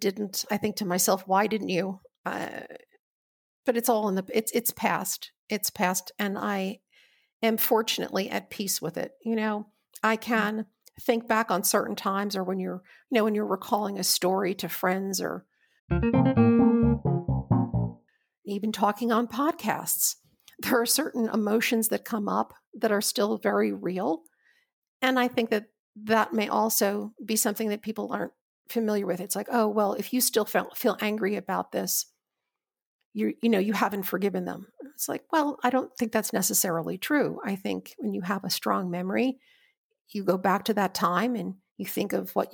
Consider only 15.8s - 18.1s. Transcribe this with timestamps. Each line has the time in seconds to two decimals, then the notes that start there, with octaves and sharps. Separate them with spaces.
15.90 C#2 F3
16.03 A#3
16.13 C3 F3 A#3 C4
16.25 C4
16.36 A2 A#3
16.59 A3 C4
16.82 C#2
17.05 C#3 F3
17.28 C2
17.50 A#2 F#3 C4
17.73 A#1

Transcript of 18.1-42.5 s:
even talking on podcasts, there are certain emotions that come up that are still very real. And I think that that may also be something that people aren't familiar with. It's like, oh, well, if you still feel, feel angry about this, you you know, you haven't forgiven them. It's like, well, I don't think that's necessarily true. I think when you have a strong memory, you go back to that time and you think of what